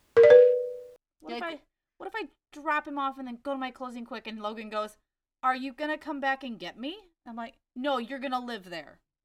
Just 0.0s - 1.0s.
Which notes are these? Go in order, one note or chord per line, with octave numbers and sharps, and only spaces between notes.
A#4
D5
B4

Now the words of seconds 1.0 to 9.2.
what You're if like- I what if I drop him off and then go to my closing quick and Logan goes, Are you gonna come back and get me? I'm like, No, you're gonna live there.